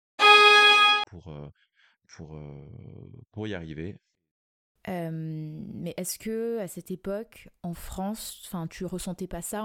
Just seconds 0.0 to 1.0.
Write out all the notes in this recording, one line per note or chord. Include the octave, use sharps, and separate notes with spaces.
G#4 G#5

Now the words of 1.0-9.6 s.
pour y arriver mais est-ce que à cette époque, en France, enfin, tu ressentais pas ça